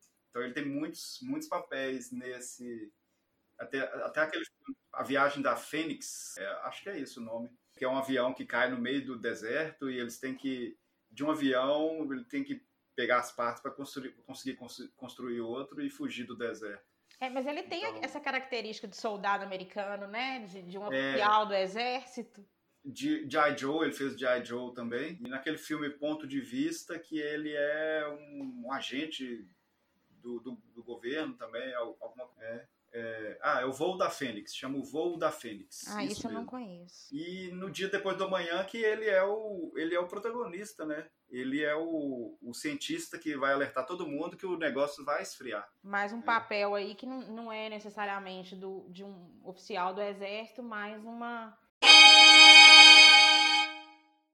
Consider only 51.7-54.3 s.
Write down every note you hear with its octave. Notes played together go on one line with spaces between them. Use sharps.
D#4 G#5 D#6 G6 C#7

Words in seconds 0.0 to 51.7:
Então ele tem muitos, muitos papéis nesse... Até, até aquele A Viagem da Fênix, é, acho que é isso o nome, que é um avião que cai no meio do deserto e eles têm que... De um avião, ele tem que pegar as partes para conseguir construir outro e fugir do deserto. É, mas ele tem então, essa característica de soldado americano, né? De, de um é. oficial é, do exército. De G.I. Joe, ele fez G.I. Joe também. E naquele filme Ponto de Vista, que ele é um, um agente do, do, do, governo também. Alguma, é, é, ah, é o Voo da Fênix, chama o Voo da Fênix. Ah, isso, isso eu não conheço. E no dia depois do amanhã que ele é o, ele é o protagonista, né? Ele é o, o cientista que vai alertar todo mundo que o negócio vai esfriar. Mais um é. papel aí que não, não é necessariamente do, de um oficial do exército, mas uma,